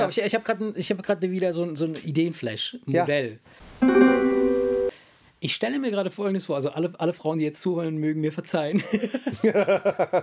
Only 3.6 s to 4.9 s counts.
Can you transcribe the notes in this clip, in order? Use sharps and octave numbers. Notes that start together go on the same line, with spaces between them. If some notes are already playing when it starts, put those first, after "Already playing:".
C4
F#4
G4
C4
B4